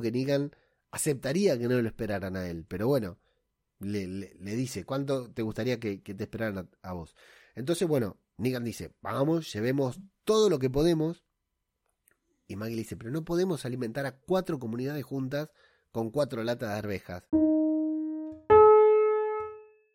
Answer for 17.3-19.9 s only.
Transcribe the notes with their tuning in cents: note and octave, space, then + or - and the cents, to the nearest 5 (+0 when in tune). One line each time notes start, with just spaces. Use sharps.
D#4 +5
A4 -45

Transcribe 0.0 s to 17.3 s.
que Negan aceptaría que no lo esperaran a él, pero bueno, le, dice, ¿cuánto te gustaría que, te esperaran a, vos? Entonces, bueno, Negan dice, vamos, llevemos todo lo que podemos. Y Maggie le dice, pero no podemos alimentar a cuatro comunidades juntas con cuatro latas de arvejas.